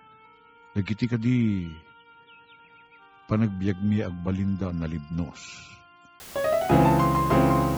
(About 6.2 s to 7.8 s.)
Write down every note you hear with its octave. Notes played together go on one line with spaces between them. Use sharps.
C#5
D#5
E5
F#5
C#2 C#3 E3 C4 G#5
A5
C6
C6
C#2 C#3 E3 C4 C6
C6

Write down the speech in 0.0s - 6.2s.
Nagiti ka di panagbiag mi agbalinda na libnos.